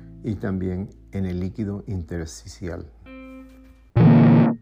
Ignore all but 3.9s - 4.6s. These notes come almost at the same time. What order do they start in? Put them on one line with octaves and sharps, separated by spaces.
A#2 E3 D3 A#3